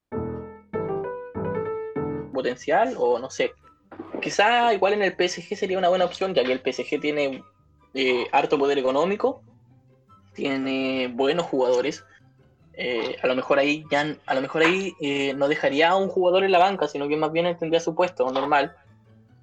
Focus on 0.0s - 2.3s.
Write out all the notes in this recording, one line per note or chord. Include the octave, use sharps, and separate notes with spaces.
E1 E2 B2 A4
G1 G2 E3 A4
G4
B4
A1 G2 E3 A4
B4
A4
A4
E1 E2 D3 A4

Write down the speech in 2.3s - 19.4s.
potencial o no sé. Quizá igual en el PSG sería una buena opción, ya que el PSG tiene eh, harto poder económico, tiene buenos jugadores. Eh, a lo mejor ahí ya a lo mejor ahí eh, no dejaría a un jugador en la banca, sino que más bien tendría su puesto normal.